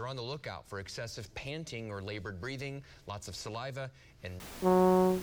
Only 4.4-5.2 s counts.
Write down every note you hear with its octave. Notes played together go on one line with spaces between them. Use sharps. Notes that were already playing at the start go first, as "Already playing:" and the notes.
F#3